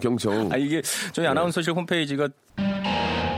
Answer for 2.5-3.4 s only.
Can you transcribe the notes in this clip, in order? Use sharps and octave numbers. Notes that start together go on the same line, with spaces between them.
G3
E2 A#3 C5 G#5 A#5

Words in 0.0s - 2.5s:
경청. 아 이게 저희 아나운서실 홈페이지가